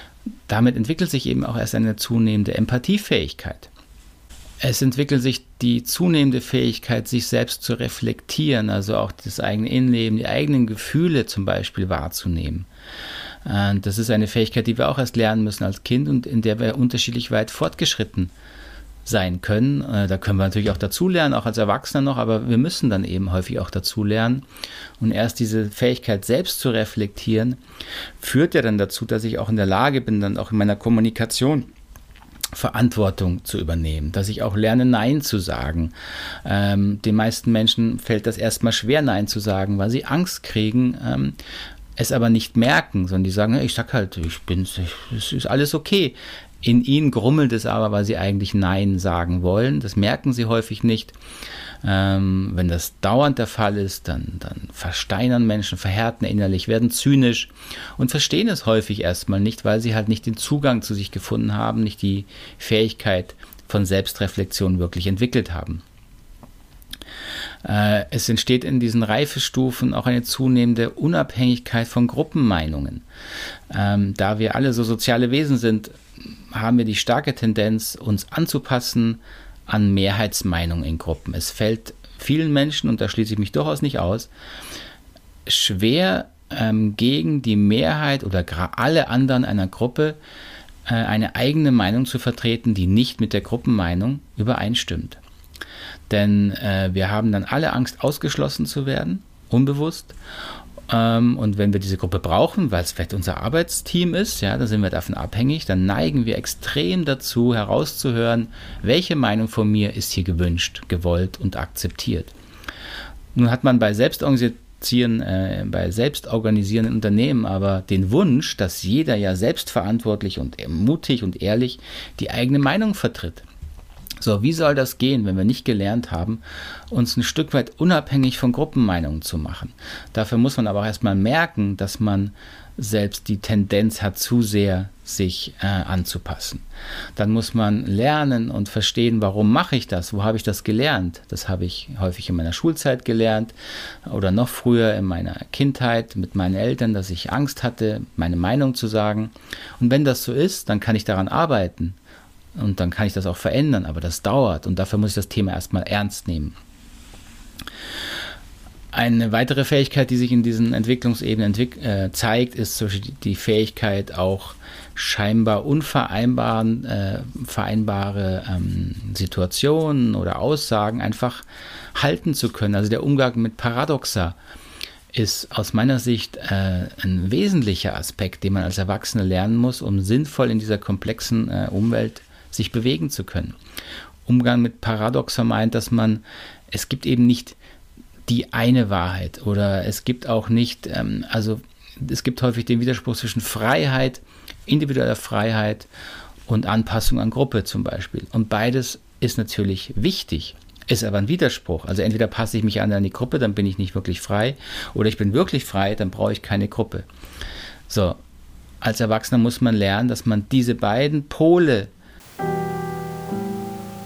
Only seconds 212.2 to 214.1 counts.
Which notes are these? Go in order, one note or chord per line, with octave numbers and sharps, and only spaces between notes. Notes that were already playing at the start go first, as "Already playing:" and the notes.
E2 B2 G3 G4
A2 G3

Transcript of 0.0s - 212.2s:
Damit entwickelt sich eben auch erst eine zunehmende Empathiefähigkeit. Es entwickelt sich die zunehmende Fähigkeit, sich selbst zu reflektieren, also auch das eigene Innenleben, die eigenen Gefühle zum Beispiel wahrzunehmen. Das ist eine Fähigkeit, die wir auch erst lernen müssen als Kind und in der wir unterschiedlich weit fortgeschritten sein können. Äh, da können wir natürlich auch dazulernen, auch als Erwachsener noch, aber wir müssen dann eben häufig auch dazulernen. Und erst diese Fähigkeit selbst zu reflektieren, führt ja dann dazu, dass ich auch in der Lage bin, dann auch in meiner Kommunikation Verantwortung zu übernehmen, dass ich auch lerne, Nein zu sagen. Ähm, den meisten Menschen fällt das erstmal schwer, Nein zu sagen, weil sie Angst kriegen, ähm, es aber nicht merken, sondern die sagen, ich sag halt, ich bin, es ist alles okay. In ihnen grummelt es aber, weil sie eigentlich Nein sagen wollen. Das merken sie häufig nicht. Ähm, wenn das dauernd der Fall ist, dann, dann versteinern Menschen, verhärten innerlich, werden zynisch und verstehen es häufig erstmal nicht, weil sie halt nicht den Zugang zu sich gefunden haben, nicht die Fähigkeit von Selbstreflexion wirklich entwickelt haben. Äh, es entsteht in diesen Reifestufen auch eine zunehmende Unabhängigkeit von Gruppenmeinungen. Ähm, da wir alle so soziale Wesen sind, haben wir die starke Tendenz, uns anzupassen an Mehrheitsmeinungen in Gruppen. Es fällt vielen Menschen, und da schließe ich mich durchaus nicht aus, schwer ähm, gegen die Mehrheit oder alle anderen einer Gruppe äh, eine eigene Meinung zu vertreten, die nicht mit der Gruppenmeinung übereinstimmt. Denn äh, wir haben dann alle Angst, ausgeschlossen zu werden, unbewusst. Ähm, und wenn wir diese Gruppe brauchen, weil es vielleicht unser Arbeitsteam ist, ja, dann sind wir davon abhängig, dann neigen wir extrem dazu, herauszuhören, welche Meinung von mir ist hier gewünscht, gewollt und akzeptiert. Nun hat man bei Selbstorganisieren, äh, bei selbstorganisierenden Unternehmen aber den Wunsch, dass jeder ja selbstverantwortlich und mutig und ehrlich die eigene Meinung vertritt. So, wie soll das gehen, wenn wir nicht gelernt haben, uns ein Stück weit unabhängig von Gruppenmeinungen zu machen? Dafür muss man aber auch erstmal merken, dass man selbst die Tendenz hat, zu sehr sich äh, anzupassen. Dann muss man lernen und verstehen, warum mache ich das? Wo habe ich das gelernt? Das habe ich häufig in meiner Schulzeit gelernt oder noch früher in meiner Kindheit mit meinen Eltern, dass ich Angst hatte, meine Meinung zu sagen. Und wenn das so ist, dann kann ich daran arbeiten und dann kann ich das auch verändern, aber das dauert und dafür muss ich das Thema erstmal ernst nehmen. Eine weitere Fähigkeit, die sich in diesen Entwicklungsebenen entwick äh, zeigt, ist die Fähigkeit, auch scheinbar unvereinbare äh, ähm, Situationen oder Aussagen einfach halten zu können. Also der Umgang mit Paradoxa ist aus meiner Sicht äh, ein wesentlicher Aspekt, den man als Erwachsene lernen muss, um sinnvoll in dieser komplexen äh, Umwelt sich bewegen zu können. Umgang mit Paradoxa meint, dass man, es gibt eben nicht die eine Wahrheit oder es gibt auch nicht, ähm, also es gibt häufig den Widerspruch zwischen Freiheit, individueller Freiheit und Anpassung an Gruppe zum Beispiel. Und beides ist natürlich wichtig, ist aber ein Widerspruch. Also entweder passe ich mich an die Gruppe, dann bin ich nicht wirklich frei, oder ich bin wirklich frei, dann brauche ich keine Gruppe. So, als Erwachsener muss man lernen, dass man diese beiden Pole